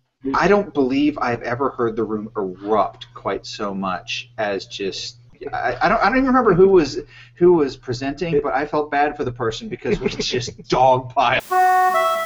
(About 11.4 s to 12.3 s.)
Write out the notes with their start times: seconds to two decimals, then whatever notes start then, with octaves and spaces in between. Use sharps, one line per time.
11.51 F#4
11.94 E5